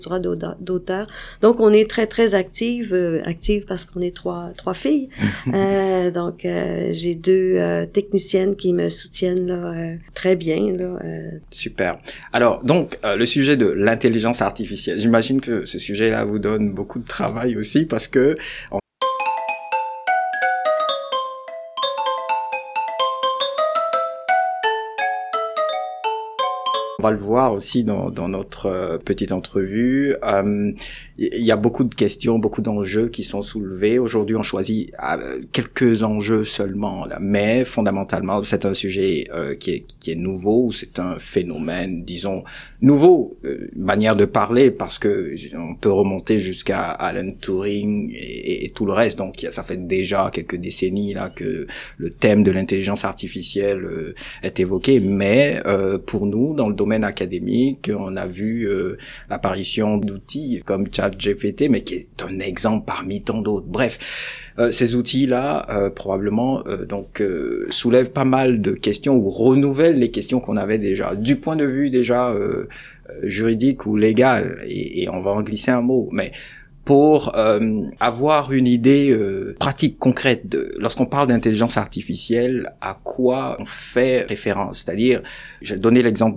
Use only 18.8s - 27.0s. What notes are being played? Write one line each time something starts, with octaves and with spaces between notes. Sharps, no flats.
C5 C6
G#5
A5
E5
G#5
C5 A5
E5 F#5 F#6
G#6
C5 F#5 F#6
D#5 D#6
E5 D#6
C#5 C#6
C5 C6
E5
C6
C5 C#5 C#6
A5
C5 C6
E5
A5
C5 G#5
A5
E5
C5 C6
C5 C6
C#5 C#6
D#5 E5 D#6
E5 E6
C5 E5 E6
E5 F#5 F#6
A4 A5 A6
C#5 F#5 G#5 G#6
A4 E5 E6
D#5 D#6
C#5 F#5
A4 A5
C5 C#5 F#5 C6
C6
A4 C#5 C#6